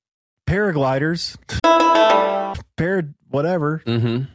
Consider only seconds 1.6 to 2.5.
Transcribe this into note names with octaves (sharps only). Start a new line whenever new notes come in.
E4
E4
A3
G3